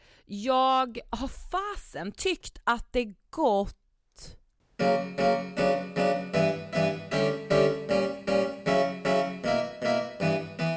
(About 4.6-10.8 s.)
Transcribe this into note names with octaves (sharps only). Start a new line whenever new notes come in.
C#3 F#3 A#3
C#3 F#3 A#3
C#3 F#3 B3 D4
C#3 F#3 B3 D4
G2 E3 B3 E4
G2 E3 B3 E4
D3 G3 C#4 E4 G4
D3 G3 C#4 E4 G4
A#2 G3 C#4
A#2 G3 C#4
C#3 F#3 C#4 E4
C#3 F#3 C#4 E4
B2 A#3 E4
B2 A#3 E4
G2 E3 B3
E3 B3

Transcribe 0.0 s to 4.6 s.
jag har fasen tyckt att det gått